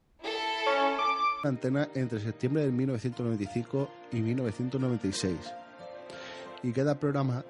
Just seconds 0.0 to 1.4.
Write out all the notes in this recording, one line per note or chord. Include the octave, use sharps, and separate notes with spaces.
E4 A4
C#4
D6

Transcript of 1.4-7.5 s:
antena entre septiembre de 1995 y 1996, y cada programa